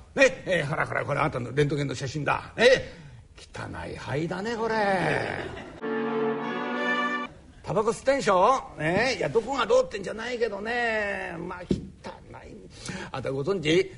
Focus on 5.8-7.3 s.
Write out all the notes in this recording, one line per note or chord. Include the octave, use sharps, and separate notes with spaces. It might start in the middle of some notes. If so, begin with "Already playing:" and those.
Already playing: D3 F3 A#3 C#4
A4
F#3 B3 D4 C#5
D5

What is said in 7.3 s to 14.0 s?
タバコ吸ってんでしょ、ね、いやどこがどうってんじゃないけどね。まあ汚い。あたご存知？